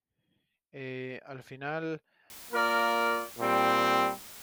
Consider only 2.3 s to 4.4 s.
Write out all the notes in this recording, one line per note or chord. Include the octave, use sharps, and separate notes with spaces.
A#3 F4 A#4 D5
A#2 G3 C4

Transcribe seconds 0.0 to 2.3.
eh, al final